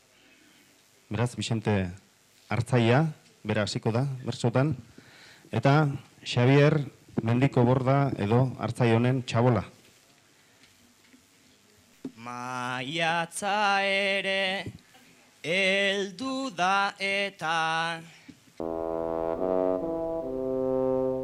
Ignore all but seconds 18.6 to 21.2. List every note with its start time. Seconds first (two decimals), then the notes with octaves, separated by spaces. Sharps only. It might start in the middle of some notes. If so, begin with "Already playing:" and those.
Already playing: E2
19.37 F#2
19.80 E3
20.22 C3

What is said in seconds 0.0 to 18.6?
Beraz, Bixente, hartzaia, bera hasiko da, bertsotan. Eta Xavier, mendiko borda edo hartzai honen txabola. Maiatza ere eldu da eta